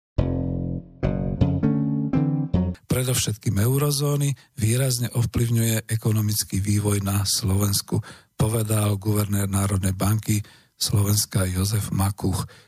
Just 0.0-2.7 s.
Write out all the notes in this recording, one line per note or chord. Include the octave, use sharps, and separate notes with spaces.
F1 F2
F#1 B2
F2 C#3
D3 A3 C#4
D3 E3 C4
F2 F#3